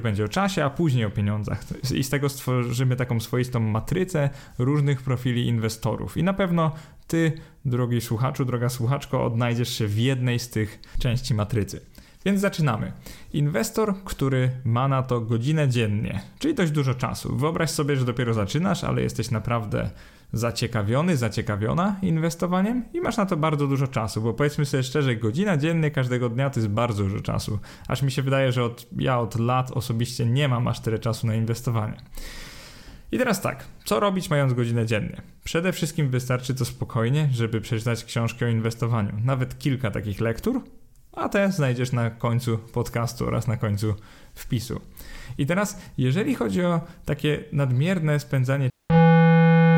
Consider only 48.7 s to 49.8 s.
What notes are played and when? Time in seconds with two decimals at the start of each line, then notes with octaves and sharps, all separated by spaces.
48.90 E3